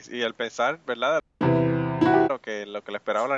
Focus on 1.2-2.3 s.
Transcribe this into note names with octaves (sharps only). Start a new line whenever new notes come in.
E2 C3 E3 E4
E4
F#4
G4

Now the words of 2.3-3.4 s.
lo que lo que le esperaba a la